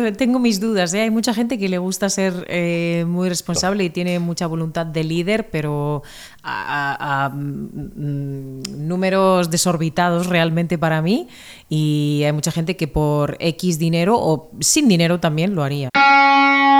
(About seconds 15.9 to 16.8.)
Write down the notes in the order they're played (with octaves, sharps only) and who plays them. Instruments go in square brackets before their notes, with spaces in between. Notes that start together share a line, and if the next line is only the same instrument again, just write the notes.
[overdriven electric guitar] C#4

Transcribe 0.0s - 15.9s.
tengo mis dudas. ¿eh? Hay mucha gente que le gusta ser eh, muy responsable y tiene mucha voluntad de líder, pero a, a- a, mm, números desorbitados realmente para mí. Y hay mucha gente que por X dinero o sin dinero también lo haría.